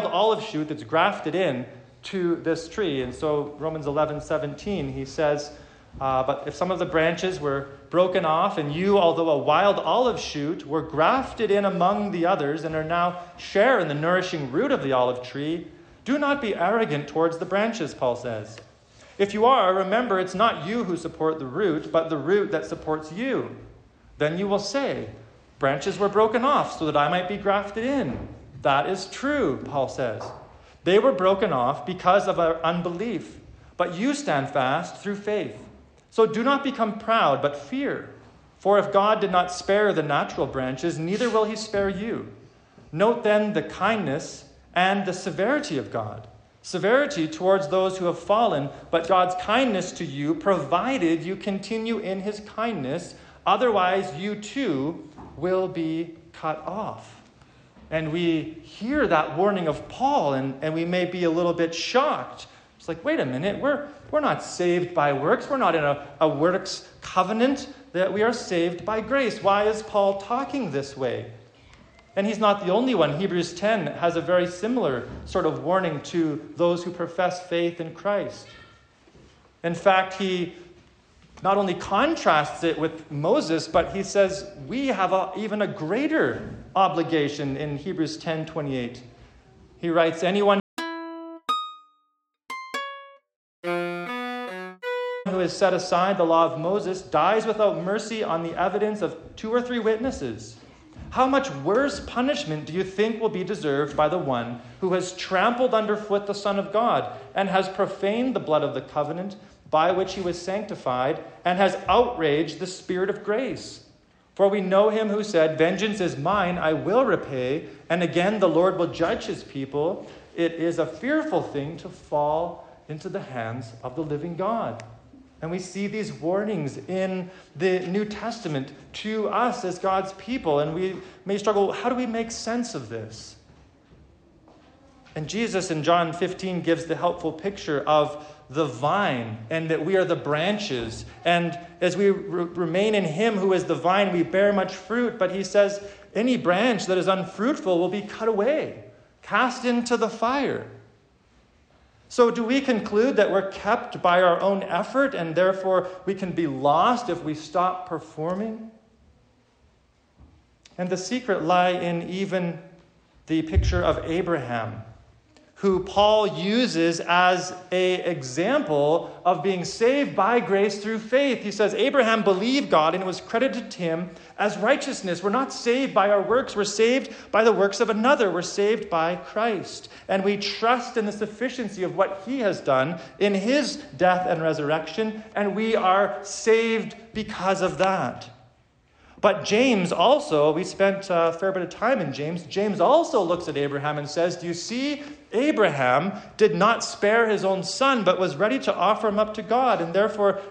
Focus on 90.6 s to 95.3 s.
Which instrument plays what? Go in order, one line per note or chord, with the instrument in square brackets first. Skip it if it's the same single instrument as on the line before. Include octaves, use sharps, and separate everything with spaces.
[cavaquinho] E4
D#6
C6
C#5
[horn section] F3
B3
F#3
B4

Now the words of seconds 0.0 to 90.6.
olive shoot that's grafted in to this tree. And so, Romans 11 17, he says, uh, But if some of the branches were broken off, and you, although a wild olive shoot, were grafted in among the others and are now share in the nourishing root of the olive tree, do not be arrogant towards the branches, Paul says. If you are, remember it's not you who support the root, but the root that supports you. Then you will say, Branches were broken off so that I might be grafted in. That is true, Paul says. They were broken off because of our unbelief, but you stand fast through faith. So do not become proud, but fear. For if God did not spare the natural branches, neither will he spare you. Note then the kindness and the severity of God. Severity towards those who have fallen, but God's kindness to you, provided you continue in his kindness. Otherwise, you too will be cut off. And we hear that warning of Paul, and, and we may be a little bit shocked. It's like, wait a minute, we're, we're not saved by works. We're not in a, a works covenant, that we are saved by grace. Why is Paul talking this way? And he's not the only one. Hebrews 10 has a very similar sort of warning to those who profess faith in Christ. In fact, he not only contrasts it with Moses, but he says we have a, even a greater obligation in Hebrews 10 28. He writes, Anyone